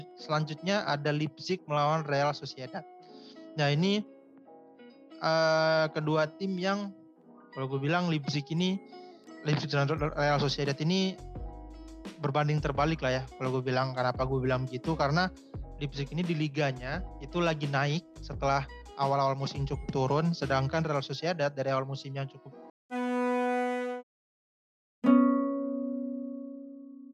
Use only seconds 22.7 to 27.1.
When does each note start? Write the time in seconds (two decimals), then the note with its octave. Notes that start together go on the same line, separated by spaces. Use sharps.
22.92 B3
25.04 B3 C#4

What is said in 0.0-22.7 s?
selanjutnya ada Leipzig melawan Real Sociedad. Nah ini uh, kedua tim yang kalau gue bilang Leipzig ini Leipzig dan Real Sociedad ini berbanding terbalik lah ya kalau gue bilang. Kenapa gue bilang begitu? Karena Leipzig ini di liganya itu lagi naik setelah awal-awal musim cukup turun sedangkan Real Sociedad dari awal musim yang cukup